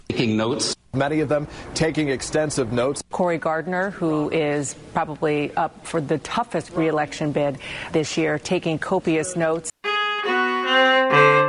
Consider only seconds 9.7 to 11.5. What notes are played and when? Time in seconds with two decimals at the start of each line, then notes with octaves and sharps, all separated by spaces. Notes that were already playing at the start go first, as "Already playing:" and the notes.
9.84 G#4
10.25 B3 F#4
10.65 C4
11.10 D3 C5